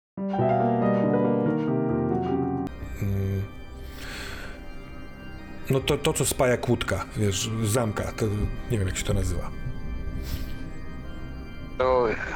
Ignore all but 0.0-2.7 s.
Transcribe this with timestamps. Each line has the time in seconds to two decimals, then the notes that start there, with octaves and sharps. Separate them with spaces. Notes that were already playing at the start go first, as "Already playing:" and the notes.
0.17 G3
0.33 G5
0.39 B2 E5
0.49 F5
0.60 A#3
0.81 G3 D#5
1.03 D3
1.13 B4
1.24 A#3
1.46 D#3 A#4
1.67 C3 G4
1.89 F2 G4
2.10 F#3 F#4
2.26 G4
2.31 C#3 F#4
2.43 G4